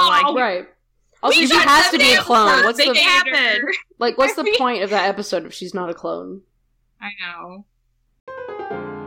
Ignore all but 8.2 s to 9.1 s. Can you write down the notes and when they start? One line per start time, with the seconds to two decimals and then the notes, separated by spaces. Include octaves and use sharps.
8.28 C5
8.37 B4
8.48 G#4
8.59 G4
8.70 F2 D3 F3 G#3 F4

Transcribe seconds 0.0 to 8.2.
Oh, like Right. Also, she has to be a clone. What's the happen. like? What's the point of that episode if she's not a clone? I know.